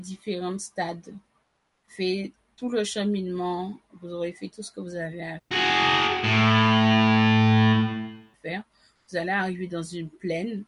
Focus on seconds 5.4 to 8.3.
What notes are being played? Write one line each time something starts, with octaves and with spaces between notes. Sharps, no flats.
F#4 G#4
A2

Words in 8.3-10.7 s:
faire, vous allez arriver dans une plaine